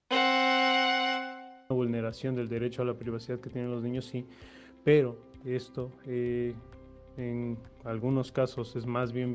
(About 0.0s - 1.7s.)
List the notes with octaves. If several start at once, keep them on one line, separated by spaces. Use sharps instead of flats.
C4 F#5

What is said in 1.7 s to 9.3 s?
vulneración del derecho a la privacidad que tienen los niños, sí, pero esto eh, en algunos casos es más bien